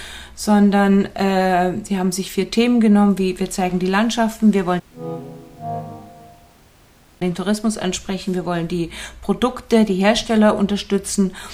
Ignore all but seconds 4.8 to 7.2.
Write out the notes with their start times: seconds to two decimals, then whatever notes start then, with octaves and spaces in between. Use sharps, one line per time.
4.93 C#3 E3 B3
5.56 G#2 D#3 A#3